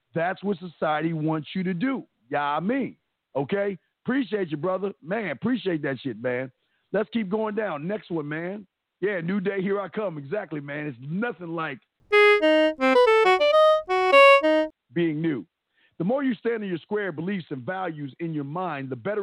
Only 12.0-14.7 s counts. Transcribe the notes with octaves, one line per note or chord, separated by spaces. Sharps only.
G#4
D#4
C4
B4
A4
F#4
D5
D#5
F#4
C#5
D#4